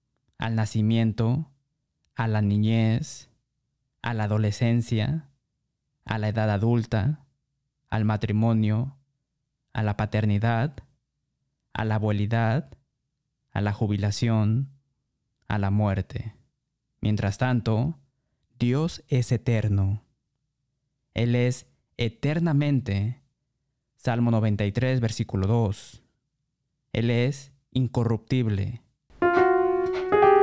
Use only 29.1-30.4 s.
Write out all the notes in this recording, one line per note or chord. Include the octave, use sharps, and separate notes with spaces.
F4
F#4
G#4
G4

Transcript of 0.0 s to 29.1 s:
al nacimiento, a la niñez, a la adolescencia, a la edad adulta, al matrimonio, a la paternidad, a la abuelidad, a la jubilación, a la muerte. Mientras tanto, Dios es eterno. Él es eternamente. Salmo 93, versículo 2. Él es incorruptible.